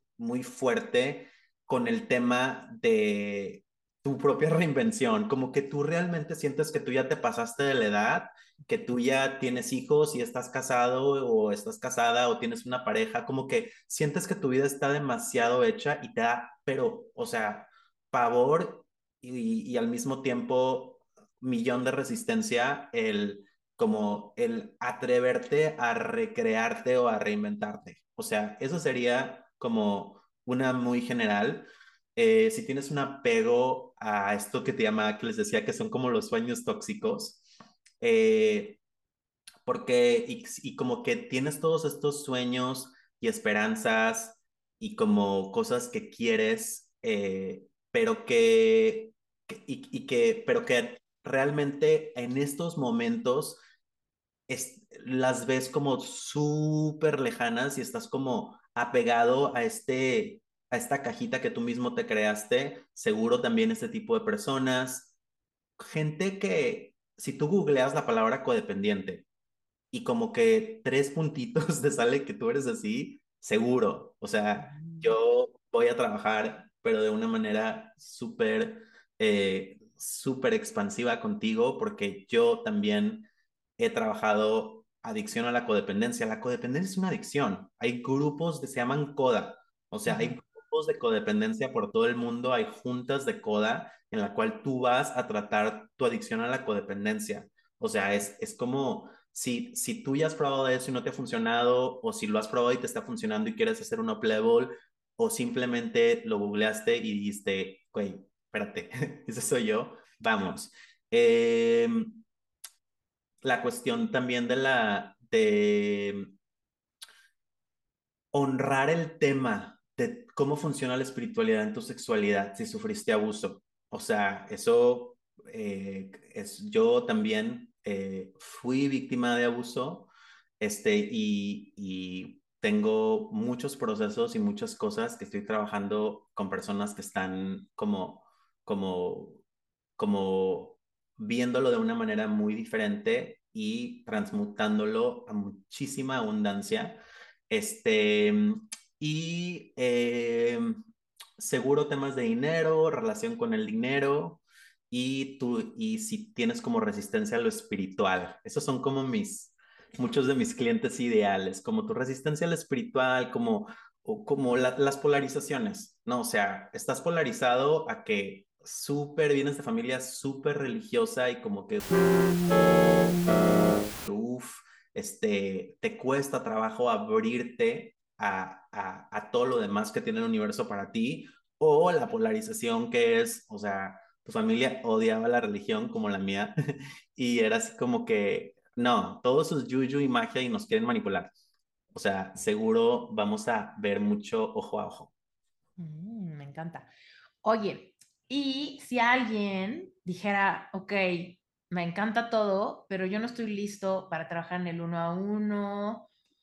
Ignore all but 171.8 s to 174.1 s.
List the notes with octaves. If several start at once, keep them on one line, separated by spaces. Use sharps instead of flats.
F#2 C3 F3 C#4 G4
D#2 G#4 A4 C#5
G#2 C3 F#3 A#3 E5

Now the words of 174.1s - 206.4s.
uff, este, te cuesta trabajo abrirte a, a, a todo lo demás que tiene el universo para ti, o la polarización que es, o sea, tu familia odiaba la religión como la mía y era así como que, no, todos sus yuyu y magia y nos quieren manipular. O sea, seguro vamos a ver mucho ojo a ojo. Mm, me encanta. Oye, y si alguien dijera, ok, me encanta todo, pero yo no estoy listo para trabajar en el uno a uno